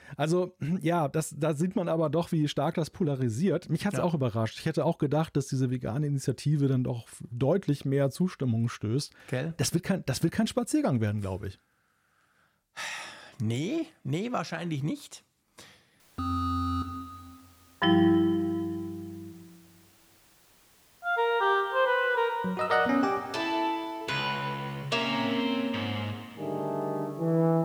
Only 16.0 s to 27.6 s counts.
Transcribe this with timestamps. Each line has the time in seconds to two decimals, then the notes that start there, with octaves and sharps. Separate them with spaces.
16.18 F2 C4 D#6
17.82 G2 F3 G3 E4
21.04 F5
21.17 A#4
21.40 G4
21.74 C5
21.86 B4
22.17 A#4
22.44 F#3
22.57 F#4 D#5 E6
22.70 A#4 D5 D#5 F#5 E6 F#6
22.86 B3 C#4
23.03 G4 G5 G#5 D6
23.34 E4 A4
24.08 C#2 B4
24.92 A#3 C4 C#4 E5 A#5
25.74 G#2
26.37 D3 D#3 G3 A3 G#4
27.19 E3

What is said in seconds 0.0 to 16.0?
Also ja, das, da sieht man aber doch, wie stark das polarisiert. Mich hat es Ja. auch überrascht. Ich hätte auch gedacht, dass diese vegane Initiative dann doch deutlich mehr Zustimmung stößt. Gell? Das wird kein, das wird kein Spaziergang werden, glaube ich. Nee, nee, wahrscheinlich nicht.